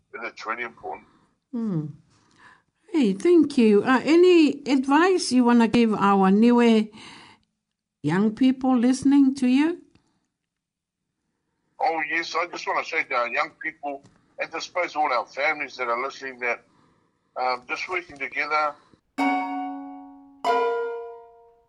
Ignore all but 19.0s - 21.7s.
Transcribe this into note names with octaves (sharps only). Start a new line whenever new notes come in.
C#4 F#5 A#5
A#4 F5 B5